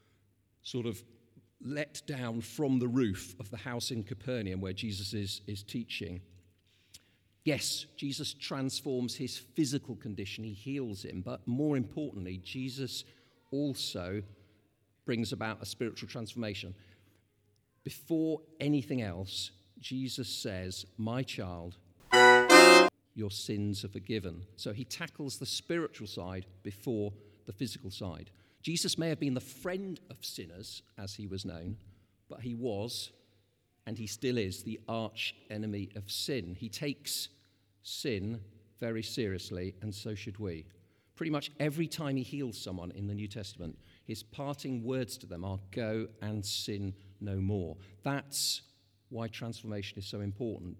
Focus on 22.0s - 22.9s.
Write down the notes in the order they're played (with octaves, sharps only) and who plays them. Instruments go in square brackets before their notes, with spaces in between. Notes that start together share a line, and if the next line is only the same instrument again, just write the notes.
[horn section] B2 B4 F#5 B5
F#3 C#4 D#4 F4 C5